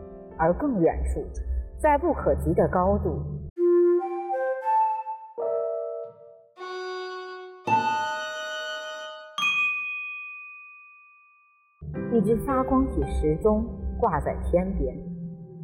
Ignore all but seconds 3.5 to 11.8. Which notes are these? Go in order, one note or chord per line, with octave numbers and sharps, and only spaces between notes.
F4
G5
C5
A5
A#4 D5 E5
F#4
D#5 A5 F#6
D6 D#7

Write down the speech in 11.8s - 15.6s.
一只发光体时钟挂在天边，